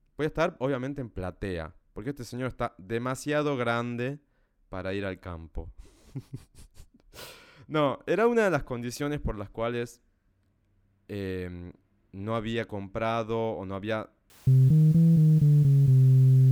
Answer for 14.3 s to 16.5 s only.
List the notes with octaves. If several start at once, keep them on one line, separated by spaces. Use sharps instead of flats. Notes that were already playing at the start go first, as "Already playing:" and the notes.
C3
D#3
E3
D#3
D3
C#3
C3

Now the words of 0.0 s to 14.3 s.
Voy a estar obviamente en platea, porque este señor está demasiado grande para ir al campo. no, era una de las condiciones por las cuales em, no había comprado o no había